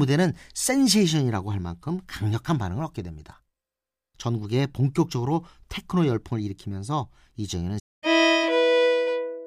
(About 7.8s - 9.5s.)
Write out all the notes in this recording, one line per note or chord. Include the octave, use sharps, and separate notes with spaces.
E4 D#5
B4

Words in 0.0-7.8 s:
무대는 센세이션이라고 할 만큼 강력한 반응을 얻게 됩니다. 전국에 본격적으로 테크노 열풍을 일으키면서 이정현은